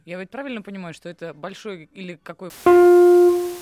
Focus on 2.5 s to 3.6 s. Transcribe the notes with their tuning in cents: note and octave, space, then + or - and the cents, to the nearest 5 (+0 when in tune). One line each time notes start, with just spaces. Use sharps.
F4 +20